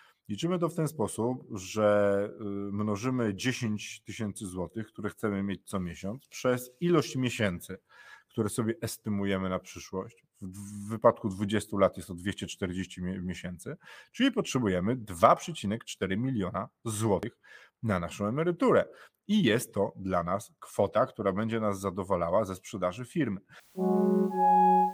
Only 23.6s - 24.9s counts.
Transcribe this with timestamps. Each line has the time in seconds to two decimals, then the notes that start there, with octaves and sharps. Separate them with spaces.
23.78 F#3 G#3 F#4
24.32 F#3 G#5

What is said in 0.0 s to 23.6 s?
Liczymy to w ten sposób, że y, mnożymy 10 tysięcy złotych, które chcemy mieć co miesiąc, przez ilość miesięcy, które sobie estymujemy na przyszłość. W wypadku 20 lat jest to 240 miesięcy, czyli potrzebujemy 2,4 miliona złotych na naszą emeryturę. I jest to dla nas kwota, która będzie nas zadowalała ze sprzedaży firmy.